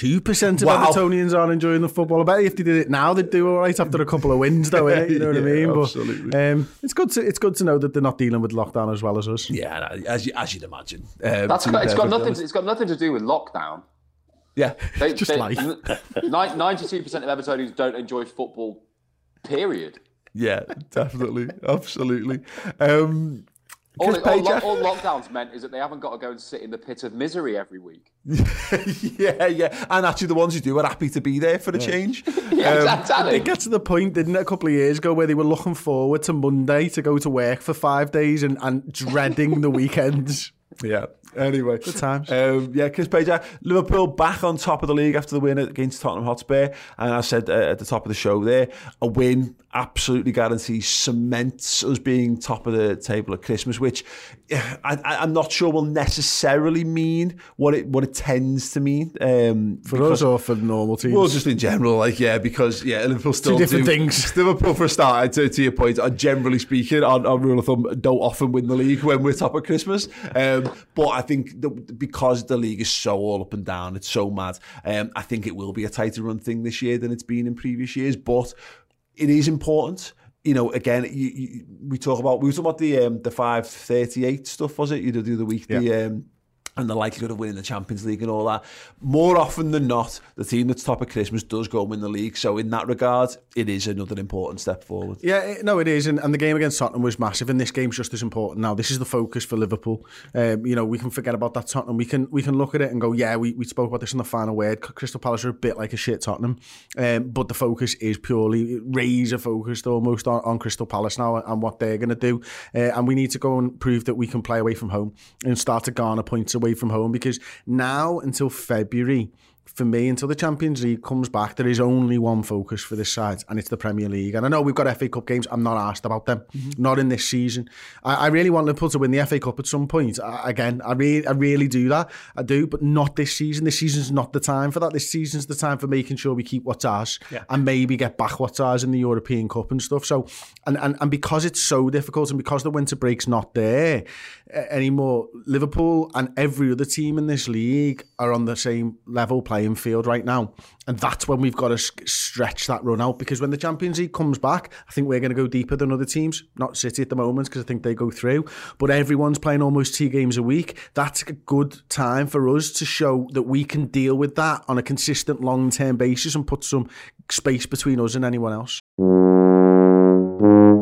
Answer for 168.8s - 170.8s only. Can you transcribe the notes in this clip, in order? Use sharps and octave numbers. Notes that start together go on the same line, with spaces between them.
F#2
G#2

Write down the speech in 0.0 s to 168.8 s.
92% of Wow. Evertonians aren't enjoying the football. I bet if they did it now, they'd do all right after a couple of wins, though, innit? You know what I mean? absolutely. But um, it's good to it's good to know that they're not dealing with lockdown as well as us. Yeah, as, you, as you'd imagine. Um, That's to got, it's got nothing. honest. It's got nothing to do with lockdown. Yeah. They, Just they- life. Ninety-two percent of Evertonians don't enjoy football. Period. Yeah, definitely. Absolutely. Um, All, it- all, lo- all lockdowns meant is that they haven't got to go and sit in the pit of misery every week. yeah, yeah. And actually, the ones who do are happy to be there for a change. Yeah, Um, exactly. It gets to the point, didn't it, a couple of years ago, where they were looking forward to Monday to go to work for five days and, and dreading the weekends. Yeah. Anyway, Good times. Um, yeah, Chris Pajak, Liverpool back on top of the league after the win against Tottenham Hotspur, and I said uh, at the top of the show there, a win absolutely guarantees cements us being top of the table at Christmas, which I, I'm not sure will necessarily mean what it what it tends to mean um, For us or for normal teams? Well, just in general, like yeah, because yeah, Liverpool still Two different do, things. Liverpool, for a start, to, to your point, are generally speaking, on, on rule of thumb, don't often win the league when we're top at Christmas. Um, but I think that because the league is so all up and down, it's so mad. Um, I think it will be a tighter run thing this year than it's been in previous years. But it is important. You know, again, you, you, we talk about we were talking about the um, the five thirty eight stuff, was it? You know, the other week, the um, and the likelihood of winning the Champions League and all that. More often than not, the team that's top of Christmas does go and win the league. So in that regard, it is another important step forward. Yeah, no, it is, and, and the game against Tottenham was massive, and this game's just as important now. This is the focus for Liverpool. Um, you know, we can forget about that Tottenham. We can we can look at it and go, yeah, we, we spoke about this in the final word. Crystal Palace are a bit like a shit Tottenham, um, but the focus is purely razor focused almost on, on Crystal Palace now and what they're going to do, uh, and we need to go and prove that we can play away from home and start to garner points away from home because now until February for me, until the Champions League comes back, there is only one focus for this side, and it's the Premier League. And I know we've got FA Cup games. I'm not asked about them, mm-hmm. not in this season. I, I, really want Liverpool to win the FA Cup at some point. I, again, I really, I really do that. I do, but not this season. This season's not the time for that. This season's the time for making sure we keep what's ours yeah. and maybe get back what's ours in the European Cup and stuff. So, and, and, and because it's so difficult and because the winter break's not there uh, anymore, Liverpool and every other team in this league are on the same level playing field right now. And that's when we've got to stretch that run out because when the Champions League comes back, I think we're going to go deeper than other teams. Not City at the moment because I think they go through, but everyone's playing almost two games a week. That's a good time for us to show that we can deal with that on a consistent long term basis and put some space between us and anyone else.